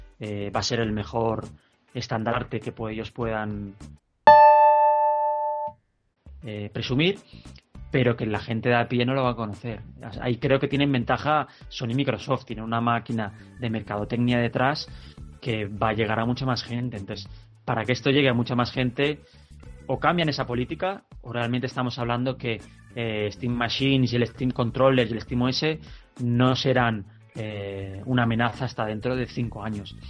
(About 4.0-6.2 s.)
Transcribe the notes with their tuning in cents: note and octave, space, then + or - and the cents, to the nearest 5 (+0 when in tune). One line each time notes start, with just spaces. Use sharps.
D5 +35 A5 +0